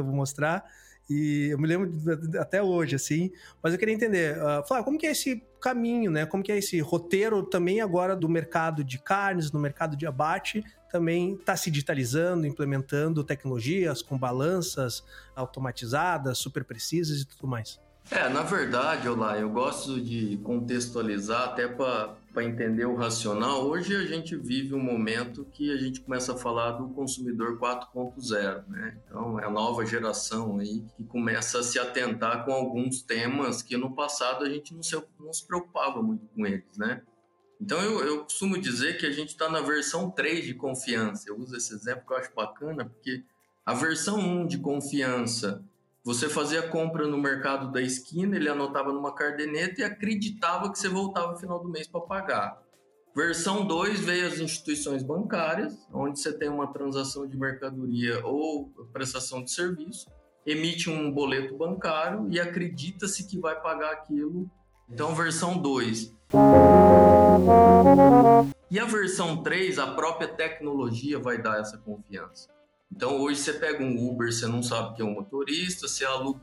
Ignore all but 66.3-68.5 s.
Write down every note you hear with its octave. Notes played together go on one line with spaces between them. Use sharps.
C#3 G#3
F2
F#3
F2
F2
F#3
F2 A#3
F#3
C#3 C#4
C#4
C#3
B3
C#3 A#3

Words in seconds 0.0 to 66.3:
vou mostrar. E eu me lembro até hoje, assim. Mas eu queria entender, uh, como que é esse caminho, né? Como que é esse roteiro também agora do mercado de carnes, no mercado de abate, também está se digitalizando, implementando tecnologias com balanças automatizadas, super precisas e tudo mais. É, na verdade, Olá, eu gosto de contextualizar até para entender o racional. Hoje a gente vive um momento que a gente começa a falar do consumidor 4.0, né? Então é a nova geração aí que começa a se atentar com alguns temas que no passado a gente não se, não se preocupava muito com eles, né? Então eu, eu costumo dizer que a gente está na versão 3 de confiança. Eu uso esse exemplo que eu acho bacana, porque a versão 1 de confiança você fazia compra no mercado da esquina, ele anotava numa cardeneta e acreditava que você voltava no final do mês para pagar. Versão 2 veio as instituições bancárias, onde você tem uma transação de mercadoria ou prestação de serviço, emite um boleto bancário e acredita-se que vai pagar aquilo. Então, versão 2.